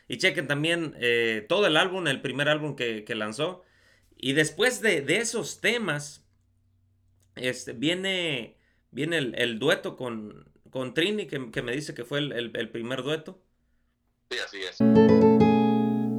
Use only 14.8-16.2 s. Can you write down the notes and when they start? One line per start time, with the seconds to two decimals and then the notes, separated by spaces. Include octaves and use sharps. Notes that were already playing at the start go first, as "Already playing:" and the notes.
Already playing: B2 A3 C#4
14.95 A4
15.08 B4
15.21 A4
15.40 G#4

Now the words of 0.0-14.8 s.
Y chequen también eh, todo el álbum, el primer álbum que, lanzó. Y después de, de, esos temas, este, viene, viene el dueto con, con Trini, que, que, me dice que fue el, el, el, primer dueto. Sí, así es.